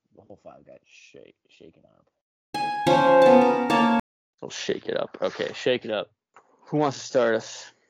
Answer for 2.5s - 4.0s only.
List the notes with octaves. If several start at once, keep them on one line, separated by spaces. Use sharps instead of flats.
G#5
F3 C#4 C5
B3 A5
A#4
A#3 C#5 A5